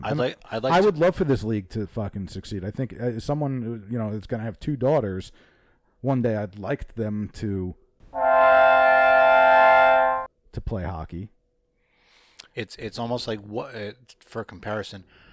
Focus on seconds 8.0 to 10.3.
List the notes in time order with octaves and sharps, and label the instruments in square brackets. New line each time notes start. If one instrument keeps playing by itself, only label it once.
[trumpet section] C4 C5 E5 F5 A5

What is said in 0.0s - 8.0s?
I'd like- I'd like I to- would love for this league to fucking succeed. I think uh, someone you know is going to have two daughters. One day, I'd like them to